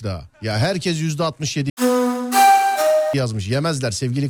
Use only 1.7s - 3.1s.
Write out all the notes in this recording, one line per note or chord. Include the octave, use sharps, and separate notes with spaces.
B3
G5
D#5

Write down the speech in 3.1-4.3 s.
yazmış. Yemezler sevgili